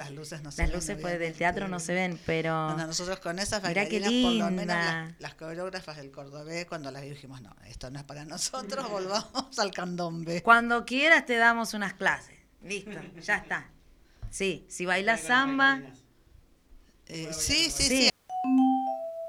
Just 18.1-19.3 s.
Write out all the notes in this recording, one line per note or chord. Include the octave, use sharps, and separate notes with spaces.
F#5
C4
G5
E5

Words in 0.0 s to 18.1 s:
las luces no se Las ven, luces pues, del teatro no se ven, pero... Bueno, nosotros con esas bailarinas, por lo menos las, las coreógrafas del cordobés, cuando las vi dijimos, no, esto no es para nosotros, volvamos al candombe. Cuando quieras te damos unas clases. Listo, ya está. Sí, si bailas samba... Eh, sí, sí, sí, Sí.